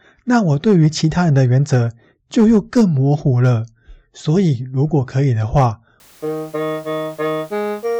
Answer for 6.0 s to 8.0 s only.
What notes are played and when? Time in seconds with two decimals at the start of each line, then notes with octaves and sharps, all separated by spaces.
6.22 D#3
6.54 D#3
6.86 D#3
7.19 D#3
7.52 G#3
7.84 A#3